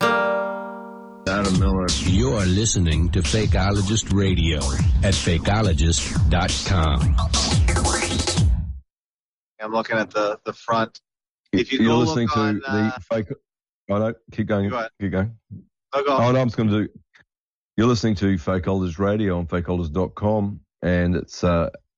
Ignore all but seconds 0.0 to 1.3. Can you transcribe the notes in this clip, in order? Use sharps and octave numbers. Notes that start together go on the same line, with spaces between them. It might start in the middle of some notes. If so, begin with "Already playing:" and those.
G3 A#3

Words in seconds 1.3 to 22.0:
Adam Miller. You're listening to Fakeologist Radio at fakeologist.com. I'm looking at the, the front. If you You're listening to on, the uh, fake. Oh no, keep going. Go. Keep going. oh, go. Oh no, I'm just going to do. You're listening to Fakeologist Radio on fakeologist.com, and it's uh,